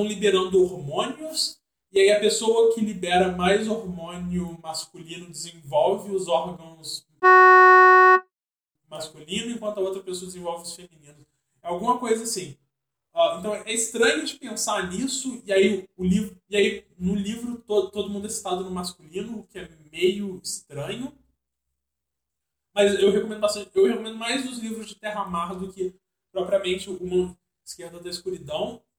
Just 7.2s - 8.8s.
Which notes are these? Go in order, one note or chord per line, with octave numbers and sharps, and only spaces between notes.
F#4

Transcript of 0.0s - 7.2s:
liberando hormônios. E aí, a pessoa que libera mais hormônio masculino desenvolve os órgãos